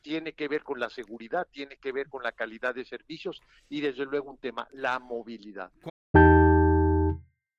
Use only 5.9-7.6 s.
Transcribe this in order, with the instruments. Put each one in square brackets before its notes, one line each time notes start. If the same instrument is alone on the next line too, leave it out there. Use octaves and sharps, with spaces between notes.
[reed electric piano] E2 D#4 G4 A5 G6